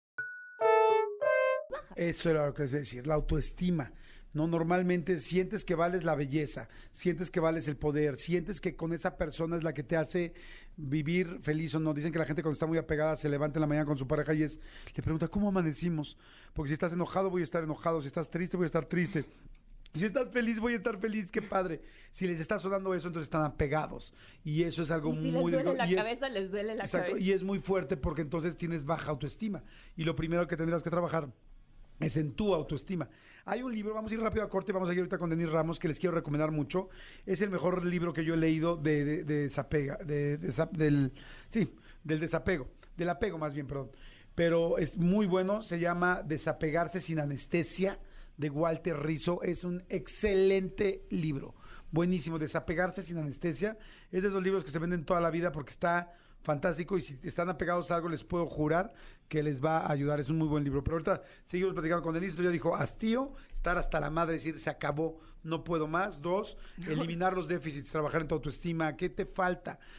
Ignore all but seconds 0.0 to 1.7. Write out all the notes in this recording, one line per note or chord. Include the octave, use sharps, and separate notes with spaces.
F#6
A4 A#4 E5
G#4
C5 D5 D#5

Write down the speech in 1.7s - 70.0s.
baja. Eso era lo que quería decir, la autoestima. No, normalmente sientes que vales la belleza, sientes que vales el poder, sientes que con esa persona es la que te hace vivir feliz o no. Dicen que la gente cuando está muy apegada se levanta en la mañana con su pareja y es, le pregunta, ¿cómo amanecimos? Porque si estás enojado voy a estar enojado, si estás triste voy a estar triste. Si estás feliz, voy a estar feliz, qué padre. Si les está sonando eso, entonces están apegados. Y eso es algo Y si muy les duele la y es- cabeza, les duele la Exacto, cabeza. y es muy fuerte porque entonces tienes baja autoestima. Y lo primero que tendrás que trabajar es en tu autoestima. Hay un libro, vamos a ir rápido a corte, vamos a ir ahorita con Denis Ramos, que les quiero recomendar mucho. Es el mejor libro que yo he leído de, de- de desapega, de, del, sí, del desapego, del apego más bien, perdón. Pero es muy bueno, se llama Desapegarse sin anestesia, de Walter Rizzo. Es un excelente libro, buenísimo. Desapegarse sin anestesia es de esos libros que se venden toda la vida porque está fantástico y si están apegados a algo les puedo jurar que les va a ayudar. Es un muy buen libro. Pero ahorita seguimos platicando con Denise. Ya dijo, hastío, estar hasta la madre, decir, se acabó, no puedo más. Dos, eliminar los déficits, trabajar en tu autoestima. ¿Qué te falta?